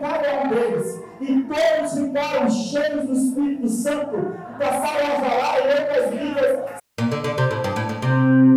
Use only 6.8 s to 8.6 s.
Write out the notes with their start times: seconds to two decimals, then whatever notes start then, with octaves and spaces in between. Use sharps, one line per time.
6.98 A#2
7.12 D3
7.24 D3
7.38 C3
7.51 A2
7.64 G2
7.76 A2
7.89 A2
8.02 C3